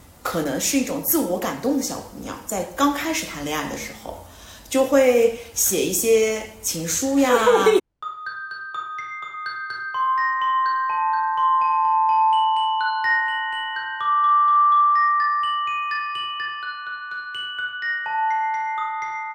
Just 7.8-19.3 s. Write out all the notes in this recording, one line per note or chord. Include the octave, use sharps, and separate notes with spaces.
D#6
G6
G6
D#6
C7
D#6
G6
G6
C6
A#6
C6
G6
A5
G6
C6
A5
A5
A5
F#7
F#7
F#6
A#6
F#7
F#7
G6
D6
D6
D6
D6
A#6
A6
F#7
D#7
A6
F#7
A6
F#6
F#6
F#6
F#7
F#6
A#6
A5
C7
C7
D#6
C7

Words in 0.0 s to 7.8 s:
可能是一种自我感动的小姑娘，在刚开始谈恋爱的时候。就会写一些情书呀，